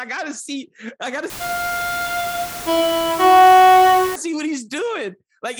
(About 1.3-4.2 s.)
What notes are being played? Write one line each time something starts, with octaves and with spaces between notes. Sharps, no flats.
F5
E4
F#4